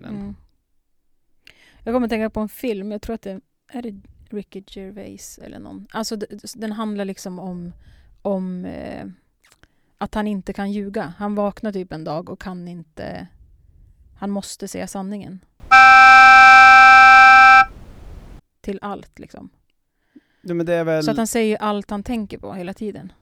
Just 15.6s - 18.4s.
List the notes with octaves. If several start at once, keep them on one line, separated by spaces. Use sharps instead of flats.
G5 E6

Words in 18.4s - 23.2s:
till allt liksom. Ja, men det är väl, Så att han säger allt han tänker på hela tiden.